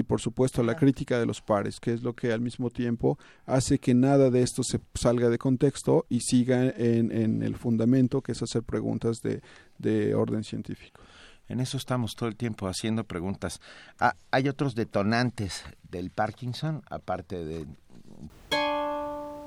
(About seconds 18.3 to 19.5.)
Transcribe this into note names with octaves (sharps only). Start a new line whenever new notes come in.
D4 G#5 C6 C#6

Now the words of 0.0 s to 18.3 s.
por supuesto, la crítica de los pares, que es lo que al mismo tiempo hace que nada de esto se salga de contexto y siga en, en el fundamento, que es hacer preguntas de, de orden científico. En eso estamos todo el tiempo haciendo preguntas. Ah, ¿Hay otros detonantes del Parkinson, aparte de un